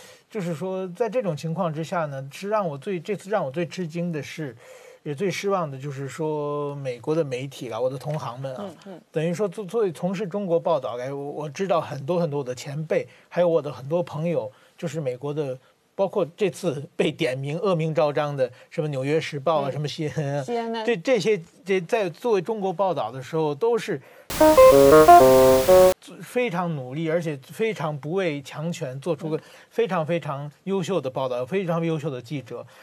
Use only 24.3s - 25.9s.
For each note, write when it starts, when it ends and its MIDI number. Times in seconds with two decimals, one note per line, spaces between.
24.40 24.52 63
24.57 24.70 72
24.72 24.89 49
24.92 25.02 51
25.08 25.15 65
25.20 25.61 48
25.68 25.88 54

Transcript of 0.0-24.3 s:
就是说，在这种情况之下呢，是让我最这次让我最吃惊的是。也最失望的就是说，美国的媒体啊，我的同行们啊，等于说作作为从事中国报道，哎，我我知道很多很多的前辈，还有我的很多朋友，就是美国的，包括这次被点名恶名昭彰的什么《纽约时报》啊，什么 CNN，这这些这在作为中国报道的时候，都是